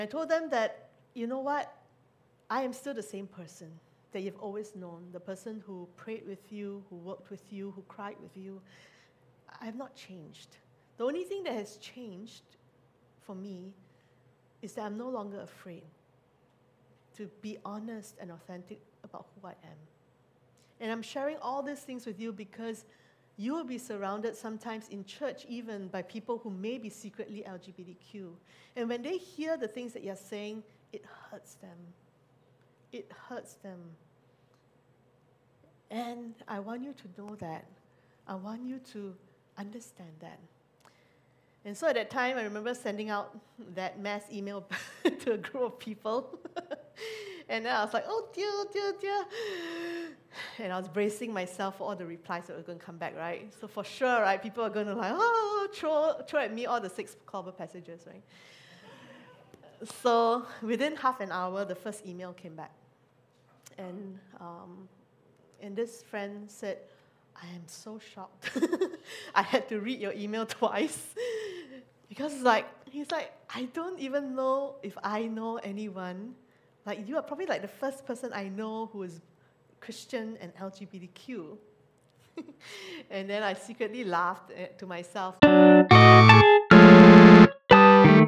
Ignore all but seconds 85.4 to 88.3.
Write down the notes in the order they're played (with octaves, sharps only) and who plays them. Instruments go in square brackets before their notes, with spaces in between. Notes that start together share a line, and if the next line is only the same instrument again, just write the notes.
[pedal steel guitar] F#3 D4
[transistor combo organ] A2 C#6 D6 [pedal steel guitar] F#4 D#5
[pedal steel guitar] G#4 A5
[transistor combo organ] F3 G#3 A3 [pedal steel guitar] C#5 F6
[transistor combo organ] G3 [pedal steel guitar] B4 A5 D#6
[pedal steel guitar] D#3 A3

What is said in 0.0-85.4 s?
I told them that, you know what? I am still the same person that you've always known the person who prayed with you, who worked with you, who cried with you. I have not changed. The only thing that has changed for me is that I'm no longer afraid to be honest and authentic about who I am. And I'm sharing all these things with you because you will be surrounded sometimes in church, even by people who may be secretly LGBTQ. And when they hear the things that you're saying, it hurts them. It hurts them. And I want you to know that. I want you to understand that. And so at that time, I remember sending out that mass email to a group of people. and then I was like, oh dear, dear, dear. And I was bracing myself for all the replies that were going to come back, right? So for sure, right, people are going to like, oh, throw, throw at me all the six clobber passages, right? So within half an hour, the first email came back. And, um, and this friend said, I am so shocked. I had to read your email twice. because like he's like, I don't even know if I know anyone. Like you are probably like the first person I know who is Christian and LGBTQ. and then I secretly laughed eh, to myself.